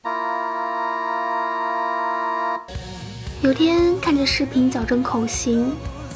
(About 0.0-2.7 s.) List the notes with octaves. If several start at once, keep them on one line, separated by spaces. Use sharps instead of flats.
A#3 E4 F4 A#5